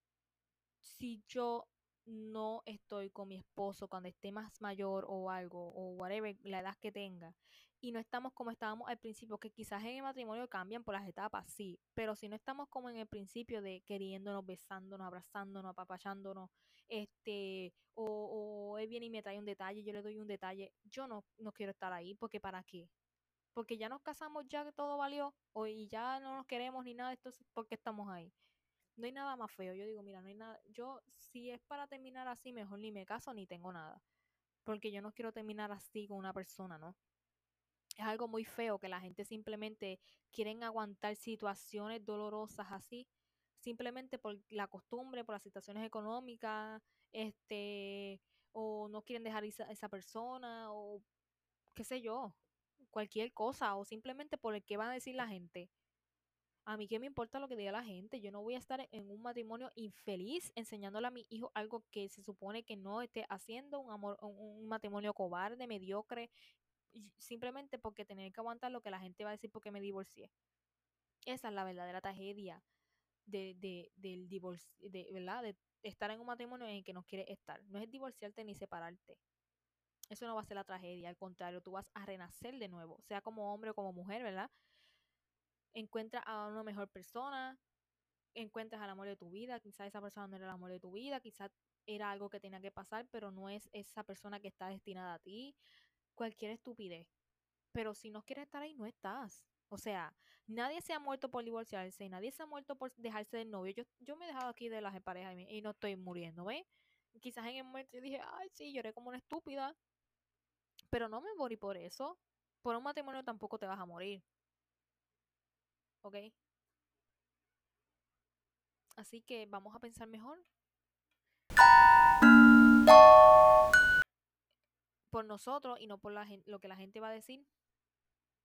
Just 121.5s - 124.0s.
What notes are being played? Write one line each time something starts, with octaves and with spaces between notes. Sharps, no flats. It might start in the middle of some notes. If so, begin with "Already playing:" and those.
G5 A#5 B5 F#6 A6
A#3 D4 F6
D#5 F#5 A5 C#6
F#6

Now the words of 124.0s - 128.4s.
por nosotros y no por la lo que la gente va a decir.